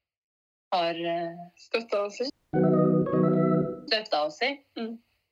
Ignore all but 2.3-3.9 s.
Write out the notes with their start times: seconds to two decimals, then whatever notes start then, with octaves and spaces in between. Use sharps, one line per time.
2.53 D#3 F#3 B3 F#5
2.63 E5
2.73 D#5
3.06 C#5
3.13 D#3 F#3 B3 D#5
3.23 E5
3.33 E5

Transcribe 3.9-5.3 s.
Støtta oss i. Mm.